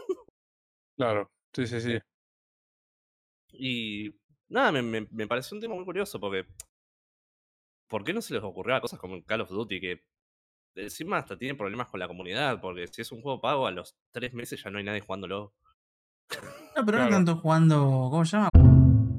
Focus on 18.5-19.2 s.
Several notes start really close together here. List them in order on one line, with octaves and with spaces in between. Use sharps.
E2 C3 A2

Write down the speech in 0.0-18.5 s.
claro. Sí, sí, sí. Y nada, me, me, me pareció un tema muy curioso porque. ¿Por qué no se les ocurrió a cosas como Call of Duty que encima hasta tienen problemas con la comunidad? Porque si es un juego pago, a los tres meses ya no hay nadie jugándolo. No, pero no Claro. tanto jugando. ¿Cómo se llama?